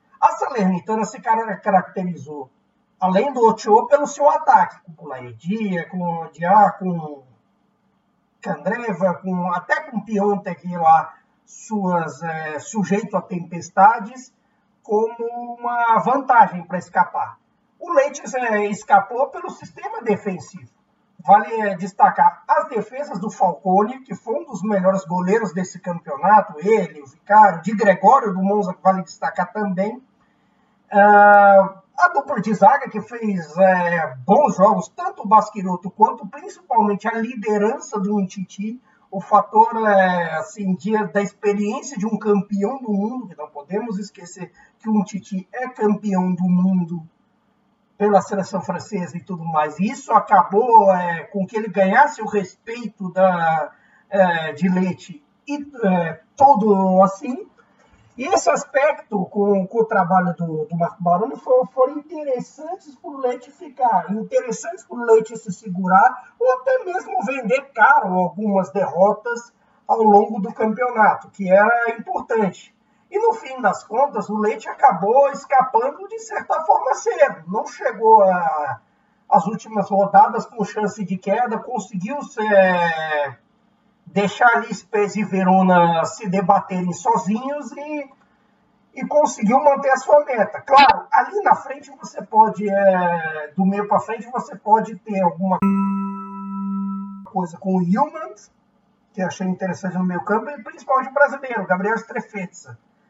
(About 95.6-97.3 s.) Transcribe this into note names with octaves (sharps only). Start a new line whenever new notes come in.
G3 B5 E6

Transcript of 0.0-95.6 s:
A Salernitana se caracterizou, além do Otio, pelo seu ataque, com o Laedia, com o Diá, com Candreva, com, até com Piontek lá, suas, é, sujeito a tempestades, como uma vantagem para escapar. O Leite é, escapou pelo sistema defensivo. Vale é, destacar as defesas do Falcone, que foi um dos melhores goleiros desse campeonato, ele, o Vicário, de Gregório do Monza, que vale destacar também. Uh, a dupla de zaga, que fez é, bons jogos, tanto o Basquiroto quanto principalmente a liderança do Intiti, o fator é, assim, de, da experiência de um campeão do mundo, que não podemos esquecer que um Titi é campeão do mundo pela seleção francesa e tudo mais. Isso acabou é, com que ele ganhasse o respeito da, é, de Leite e é, todo assim. E esse aspecto com, com o trabalho do, do Marco Baroni foram, foram interessantes para o Leite ficar, interessantes para o Leite se segurar ou até mesmo vender caro algumas derrotas ao longo do campeonato, que era importante. E no fim das contas, o Leite acabou escapando de certa forma cedo. Não chegou às últimas rodadas com chance de queda, conseguiu ser, deixar ali Spezia e Verona se debaterem sozinhos e, e conseguiu manter a sua meta. Claro, ali na frente você pode, é, do meio para frente, você pode ter alguma